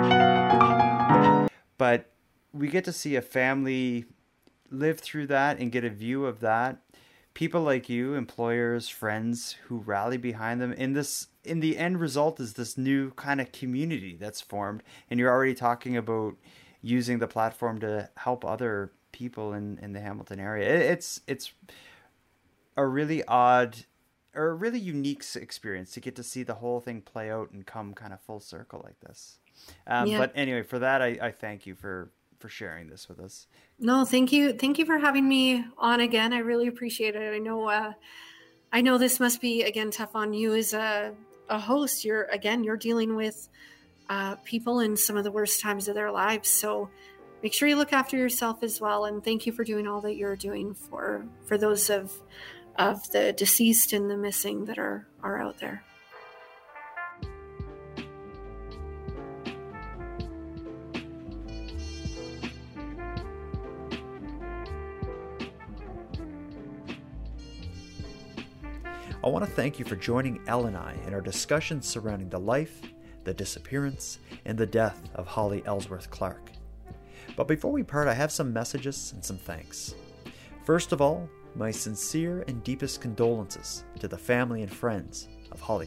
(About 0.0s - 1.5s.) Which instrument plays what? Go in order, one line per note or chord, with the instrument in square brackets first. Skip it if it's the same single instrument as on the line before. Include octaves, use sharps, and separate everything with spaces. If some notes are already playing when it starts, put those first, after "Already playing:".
Already playing: [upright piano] B2 F#3 B3
F#5
F5
F#5
B2 A#3 G#5
D6
F5
G#5
G#5
D3 G#3 B3 A#5
A#5